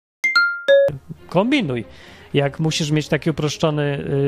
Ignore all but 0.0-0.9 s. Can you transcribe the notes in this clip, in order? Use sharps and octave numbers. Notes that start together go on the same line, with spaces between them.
C7
F6
C#5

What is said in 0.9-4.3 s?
kombinuj. Jak musisz mieć takie uproszczone,